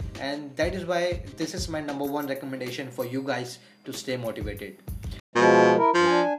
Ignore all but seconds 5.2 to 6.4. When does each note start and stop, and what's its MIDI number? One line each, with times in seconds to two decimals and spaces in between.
5.36 5.76 47
5.36 5.76 53
5.36 5.76 56
5.77 5.90 64
5.77 5.90 70
5.94 6.06 43
5.94 6.21 53
6.07 6.33 62
6.07 6.33 80